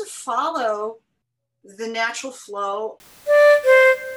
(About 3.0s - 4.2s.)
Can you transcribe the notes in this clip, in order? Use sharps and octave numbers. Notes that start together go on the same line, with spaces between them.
D5
C5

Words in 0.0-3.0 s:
follow the natural flow